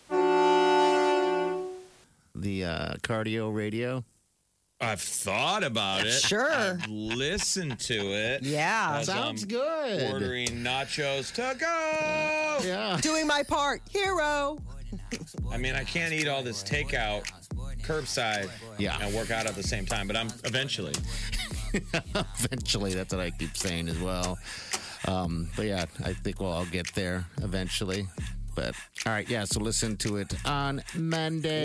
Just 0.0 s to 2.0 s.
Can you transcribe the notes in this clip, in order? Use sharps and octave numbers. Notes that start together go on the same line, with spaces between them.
F3 D4 F#4